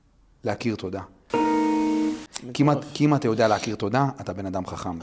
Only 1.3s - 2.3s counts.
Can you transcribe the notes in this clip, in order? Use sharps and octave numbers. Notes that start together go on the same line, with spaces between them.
A3 B3 D#4 A#4